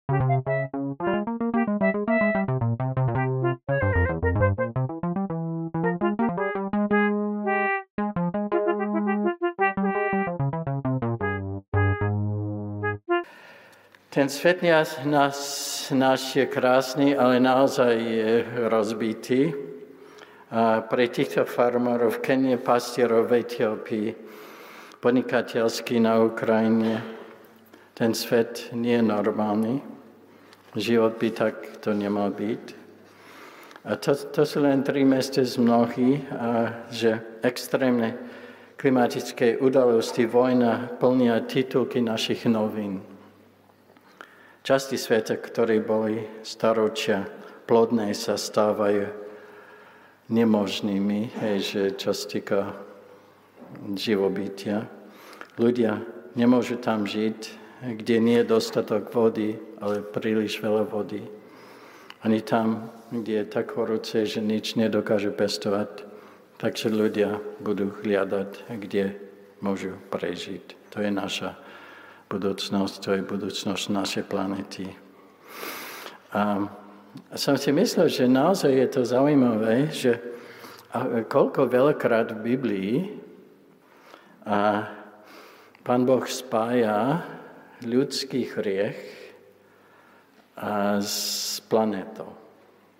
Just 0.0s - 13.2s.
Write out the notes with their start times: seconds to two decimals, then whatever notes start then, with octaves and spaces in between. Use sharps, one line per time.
0.09 C#3 G4
0.20 C3
0.28 F5
0.47 C#3 E5
0.73 C#3
1.00 F3 F4
1.07 G3
1.14 G#3
1.27 A#3
1.40 A#3
1.54 A#3 G4
1.67 G#3
1.81 G3 E5
1.94 G#3
2.08 A#3 E5
2.21 G#3
2.35 G3
2.48 C3
2.61 A#2
2.80 C3
2.97 C3
3.08 A#2
3.15 C3 G4
3.42 F4
3.68 C#3 C#5
3.81 G2 C5
3.93 F2 A#4
4.05 C5
4.09 E2
4.22 F2 A#4
4.35 G#2
4.40 G2 C5
4.58 A#2 C5
4.76 C3
4.89 E3
5.03 F3
5.16 G3
5.30 E3
5.74 E3
5.83 F3 A#4
6.01 G#3 F4
6.19 A#3 G4
6.29 F3
6.37 G3 G#4
6.55 G3
6.73 G#3
6.90 G#3 G#4
7.44 G4
7.98 G#3
8.16 F3
8.34 G#3
8.52 G#3 F4
8.65 F4
8.78 G4
8.93 E4
9.06 G4
9.23 F4
9.41 F4
9.59 G3 G4
9.77 G3 G#4
9.86 G4
9.95 G#3
10.13 G3
10.27 F3
10.40 C#3
10.53 E3
10.67 C#3
10.85 C3
11.02 A#2
11.20 G2 G#4
11.74 G2 G#4
12.01 G#2
12.81 G#4
13.08 F4